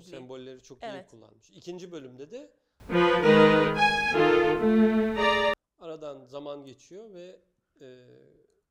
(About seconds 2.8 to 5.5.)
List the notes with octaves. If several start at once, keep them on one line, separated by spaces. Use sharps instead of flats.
F3 B4
D#3 G#3 A#4 B4
G#5
D#3 F4 A4
A3
G#4 D5 A#5